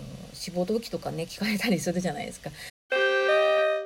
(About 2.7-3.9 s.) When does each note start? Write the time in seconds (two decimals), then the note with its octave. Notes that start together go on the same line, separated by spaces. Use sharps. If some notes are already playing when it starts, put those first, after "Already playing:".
2.92 G4 C5 G5
3.28 D#5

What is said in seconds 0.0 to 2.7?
志望動機とかね聞かれたりするじゃないですか。